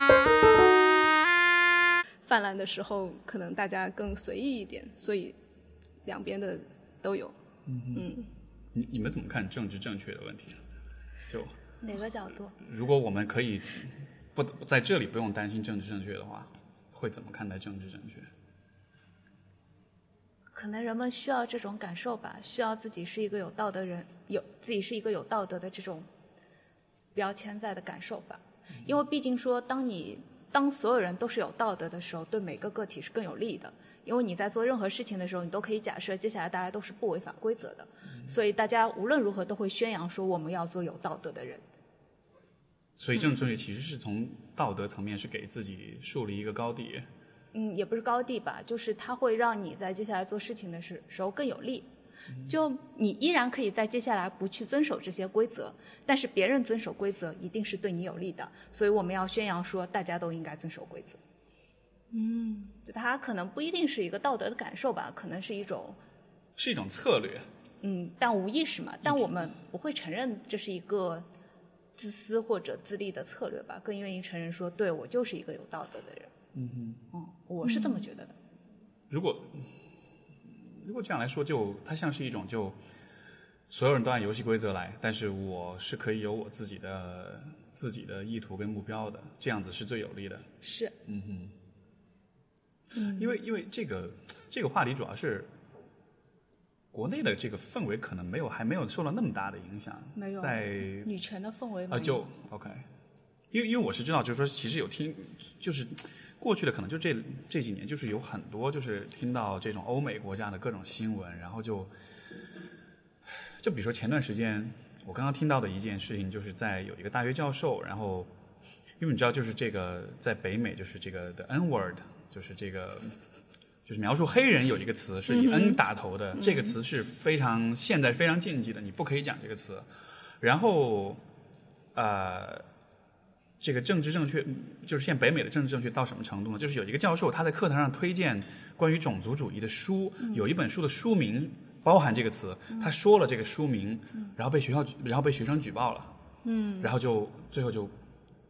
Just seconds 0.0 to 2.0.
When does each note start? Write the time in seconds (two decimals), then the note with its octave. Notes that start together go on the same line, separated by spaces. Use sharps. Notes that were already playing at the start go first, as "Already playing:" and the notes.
Already playing: C#4
0.09 C5
0.26 D#4 A#4
0.43 A4
0.54 A4
0.58 F#4
1.25 F4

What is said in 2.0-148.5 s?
泛滥的时候，可能大家更随意一点，所以两边的都有。嗯你你们怎么看政治正确的问题呢？就哪个角度？如果我们可以不在这里不用担心政治正确的话，会怎么看待政治正确？可能人们需要这种感受吧，需要自己是一个有道德人，有自己是一个有道德的这种标签在的感受吧。因为毕竟说，当你当所有人都是有道德的时候，对每个个体是更有利的。因为你在做任何事情的时候，你都可以假设接下来大家都是不违反规则的，所以大家无论如何都会宣扬说我们要做有道德的人。所以政治正确其实是从道德层面是给自己树立一个高地。嗯，也不是高地吧，就是它会让你在接下来做事情的时时候更有利。就你依然可以在接下来不去遵守这些规则，但是别人遵守规则一定是对你有利的，所以我们要宣扬说大家都应该遵守规则。嗯，就它可能不一定是一个道德的感受吧，可能是一种是一种策略，嗯，但无意识嘛，但我们不会承认这是一个自私或者自利的策略吧，更愿意承认说，对我就是一个有道德的人。嗯哼，嗯，我是这么觉得的。如果如果这样来说，就它像是一种就所有人都按游戏规则来，但是我是可以有我自己的自己的意图跟目标的，这样子是最有利的。是，嗯哼，嗯。因为因为这个这个话题主要是国内的这个氛围可能没有还没有受到那么大的影响，没有在 女权的氛围啊，就 OK，因为因为我是知道，就是说，其实有听，就是过去的可能就这这几年，就是有很多就是听到这种欧美国家的各种新闻，然后就就比如说前段时间我刚刚听到的一件事情，就是在有一个大学教授，然后 因为你知道，就是这个在北美，就是这个的 N word，就是这个。就是描述黑人有一个词是以 N 打头的，这个词是非常现在非常禁忌的，你不可以讲这个词。然后，呃，这个政治正确，嗯就是现在北美的政治正确到什么程度呢？就是有一个教授他在课堂上推荐关于种族主义的书，有一本书的书名包含这个词，他说了这个书名，然后被学校举，然后被学生举报了，嗯，然后就最后就。